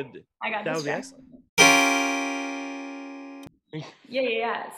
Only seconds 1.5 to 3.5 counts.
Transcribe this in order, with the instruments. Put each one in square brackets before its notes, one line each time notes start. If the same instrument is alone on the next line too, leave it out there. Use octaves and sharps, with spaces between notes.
[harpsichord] C#4 F4 G4 A#4